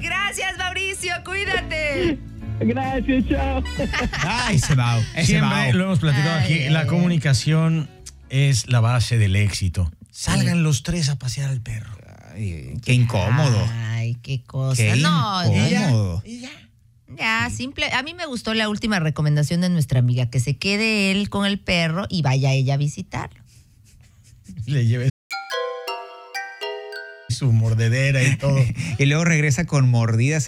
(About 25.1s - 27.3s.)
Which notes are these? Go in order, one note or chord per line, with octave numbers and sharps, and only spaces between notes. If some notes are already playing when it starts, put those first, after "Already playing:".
G5 F6 C#7 D7
B4 C5 E5 C6 F#6 G#6
G4 F5 A#5 E6
G5 G6 A#6 B6
G#4 B4 E5 A#5
F#6 G6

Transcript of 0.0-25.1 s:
gracias, Mauricio. Cuídate. Gracias, chao. Ay, se va. Siempre lo hemos platicado Ay, aquí, ay, la ay. comunicación es la base del éxito. Salgan los tres a pasear al perro. Ay, qué incómodo. Ay, qué cosa. Qué no, incómodo. Ya, simple. A mí me gustó la última recomendación de nuestra amiga, que se quede él con el perro y vaya ella a visitarlo. Le lleve